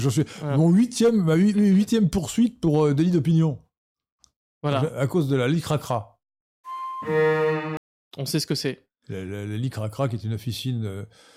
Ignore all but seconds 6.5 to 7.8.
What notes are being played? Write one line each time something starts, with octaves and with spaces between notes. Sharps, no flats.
C6
D#3 A#4